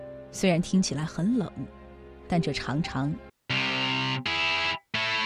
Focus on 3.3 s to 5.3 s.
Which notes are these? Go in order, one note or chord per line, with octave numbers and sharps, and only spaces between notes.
C2 C3
E4 G#4
A3 E4